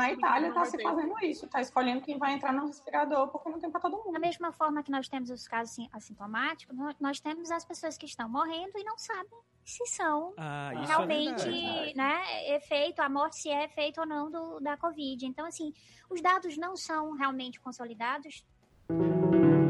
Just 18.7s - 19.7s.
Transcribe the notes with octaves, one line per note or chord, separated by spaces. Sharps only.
E3
F#3
E3
F#3
E3
D3
E3